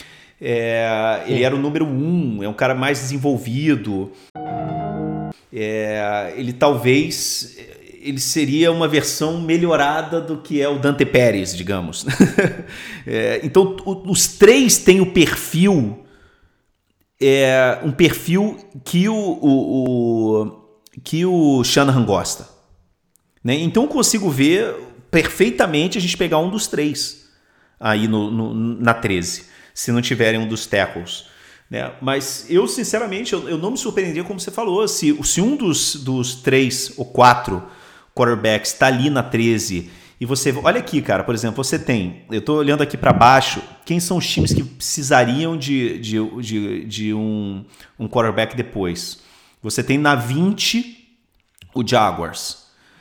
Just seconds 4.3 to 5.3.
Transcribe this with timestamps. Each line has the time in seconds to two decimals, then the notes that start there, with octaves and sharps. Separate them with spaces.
4.35 D#3 F#5
4.46 D#2 F5
4.58 E5
4.65 D#2 F5
4.80 G#3
4.95 D#3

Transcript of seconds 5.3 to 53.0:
É, ele talvez ele seria uma versão melhorada do que é o Dante Pérez, digamos. é, então os três têm o perfil, é, um perfil que o, o, o, que o Shanahan gosta. Né? Então eu consigo ver perfeitamente a gente pegar um dos três aí no, no, na 13, se não tiverem um dos tackles. Né? Mas eu, sinceramente, eu, eu, não me surpreenderia, como você falou, se, se um dos, dos três ou quatro quarterbacks está ali na 13 e você. Olha aqui, cara, por exemplo, você tem. Eu estou olhando aqui para baixo. Quem são os times que precisariam de, de, de, de um, um quarterback depois? Você tem na 20 o Jaguars.